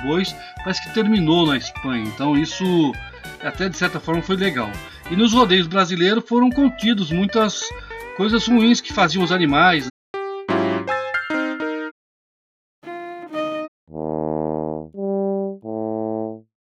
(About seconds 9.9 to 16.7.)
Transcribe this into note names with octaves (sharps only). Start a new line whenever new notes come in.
G4
G#2 F#3 C#4 E4 F4 G4
C5 G#5 E6 A6
F6 G6 C7
C4 D#4
D#4 A#4
F4
D#4 D#5
D#2
G3
A2